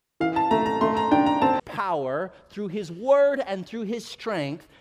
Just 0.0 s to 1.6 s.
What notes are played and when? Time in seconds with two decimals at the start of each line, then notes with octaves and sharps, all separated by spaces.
0.20 E3 F5
0.36 A5
0.51 A3 A#5
0.66 A#5
0.81 A3 C6
0.97 A#5
1.11 D4 G5
1.26 A#5
1.42 C4 A5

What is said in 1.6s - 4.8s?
power, through his word, and through his strength,